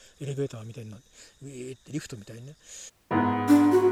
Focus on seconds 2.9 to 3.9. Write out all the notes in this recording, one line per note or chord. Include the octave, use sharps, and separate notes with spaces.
G#2 G#3 B3 E4
D4
F#4